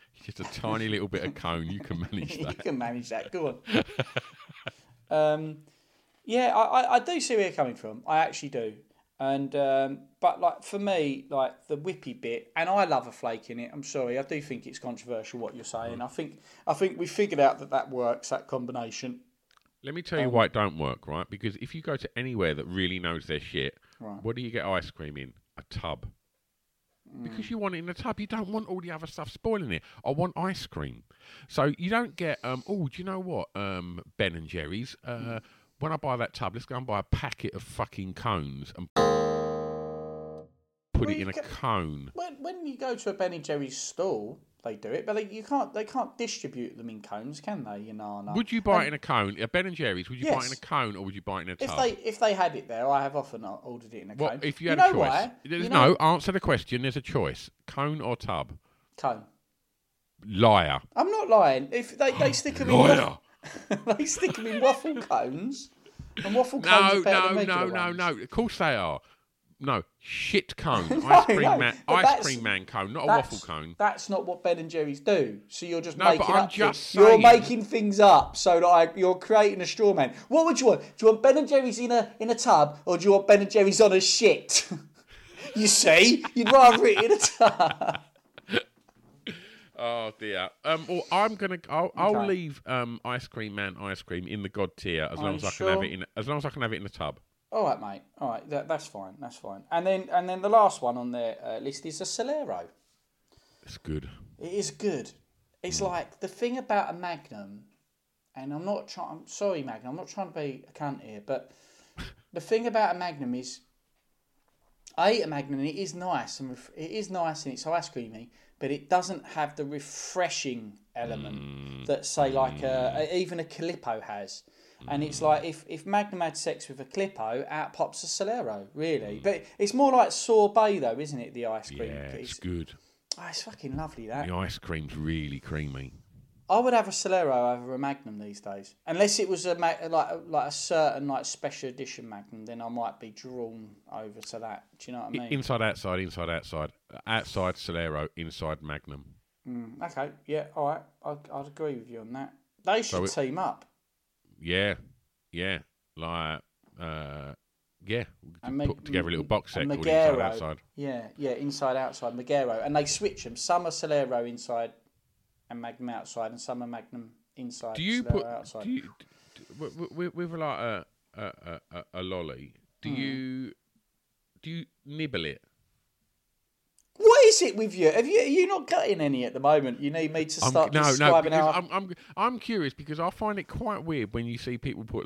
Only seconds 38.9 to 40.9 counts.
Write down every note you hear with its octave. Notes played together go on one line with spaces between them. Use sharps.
D#2 G#3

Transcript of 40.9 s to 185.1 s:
put Well, it in a cone. When when you go to a Ben and Jerry's stall, they do it, but they, you can't. They can't distribute them in cones, can they? You know. no. Would you buy And it in a cone? A Ben and Jerry's, would you buy it in a cone or would you buy it in a If tub? they if they had it there, I have often ordered it in a Well, cone. if you had know a choice, why? there's You know- no answer the question. There's a choice: cone or tub. cone. Liar. I'm not lying. If they, they stick them in Liar. waffle, they stick 'em in waffle cones, and waffle cones No, no, no, no, ones. no. Of course they are. No, shit cone. No, ice cream no, man. Ice cream man cone, not a waffle cone. That's not what Ben and Jerry's do. So you're just No, but making I'm up. just. You're making things up so that I, you're creating a straw man. What would you want? Do you want Ben and Jerry's in a in a tub, or do you want Ben and Jerry's on a shit? you see, you'd rather it in a tub. Oh dear. Um, well, I'm gonna. I'll, I'll Okay. leave um, ice cream man ice cream in the god tier as long as I can have it in. As long as I can have it in the tub. All right, mate. All right, that, that's fine. That's fine. And then and then the last one on their uh, list is a Solero. It's good. It is good. It's like the thing about a Magnum, and I'm not trying. I'm sorry, Magnum. I'm not trying to be a cunt here, but the thing about a Magnum is, I eat a Magnum and it is nice and it is nice and it's ice creamy, but it doesn't have the refreshing element mm. that say like a, mm. a- even a Calippo has. And it's mm. like if, if Magnum had sex with a Calippo, out pops a Solero, really. But it's more like sorbet though, isn't it? The ice cream. Yeah, it's good. Oh, it's fucking lovely that. The ice cream's really creamy. I would have a Solero over a Magnum these days, unless it was a like like a certain like special edition Magnum. Then I might be drawn over to that. Do you know what I I- mean? Inside, outside, inside, outside, outside Solero, inside Magnum. Mm, okay, yeah, all right, I'd, I'd agree with you on that. They should So it- team up. Yeah, yeah, like uh, yeah, And put together a little box set called Inside Outside. Yeah, yeah, inside outside Magero, and they switch them. Some are Solero inside and Magnum outside, and some are Magnum inside. Do you Solero put outside? do you, d- d- with, with, like a a, a, a- lolly? Do Hmm. you do you nibble it? What is it with you? Have you are you not cutting any at the moment? You need me to I'm- start no, no, describing because how. I'm, I'm I'm curious because I find it quite weird when you see people put